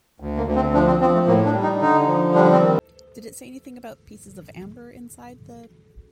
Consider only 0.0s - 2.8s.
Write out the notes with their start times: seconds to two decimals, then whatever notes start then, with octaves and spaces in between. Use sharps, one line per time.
0.20 D2
0.37 A#3
0.46 D2
0.56 C4
0.73 F3 D4
0.87 C4
1.01 F3 C4
1.14 A3
1.27 A2 A#3
1.45 D4
1.53 G3
1.63 D#4
1.81 D3 D#4
2.07 F3
2.34 G3 D4
2.52 C4
2.61 D#3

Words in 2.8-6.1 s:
Did it say anything about pieces of amber inside the